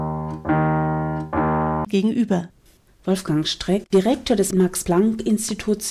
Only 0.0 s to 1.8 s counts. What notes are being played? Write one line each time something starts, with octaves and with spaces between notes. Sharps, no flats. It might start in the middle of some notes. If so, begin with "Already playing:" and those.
Already playing: D#2 D#3
D#2 D#3
D#2 D#3